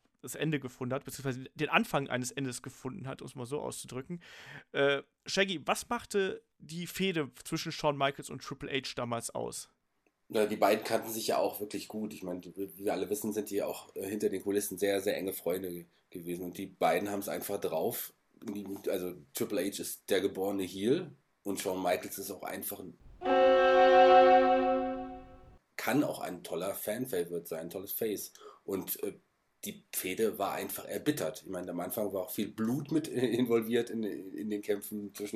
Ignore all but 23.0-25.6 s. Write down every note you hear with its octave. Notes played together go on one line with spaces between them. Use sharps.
C4 F#4